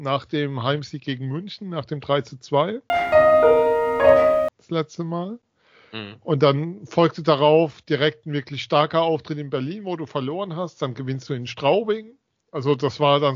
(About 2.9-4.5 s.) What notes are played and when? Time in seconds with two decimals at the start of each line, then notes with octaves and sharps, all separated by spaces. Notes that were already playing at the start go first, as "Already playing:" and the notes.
Already playing: F5
3.12 D#5
3.43 A#4
4.00 C#5
4.04 D#5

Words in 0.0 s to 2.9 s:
nach dem Heimsieg gegen München, nach dem 3 zu 2,